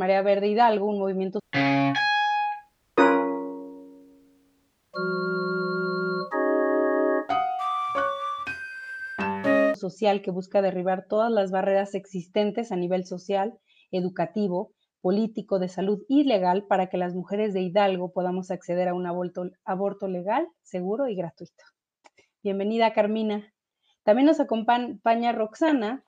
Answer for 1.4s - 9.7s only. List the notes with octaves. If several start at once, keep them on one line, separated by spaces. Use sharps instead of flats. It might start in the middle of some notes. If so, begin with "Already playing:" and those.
C#3 C#4
G#5
C#4 F4 A#4 B4 D#6
F3 G3 F#4 F6
C#4 D#4 F#4 G#4 C#5 D#5
F5 F#5 D#6
D6
C#5 C#6 F#6
G6 D#7
G2 A5 E7
G#3 C#4 D#5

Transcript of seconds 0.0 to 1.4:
Marea Verde Hidalgo, un movimiento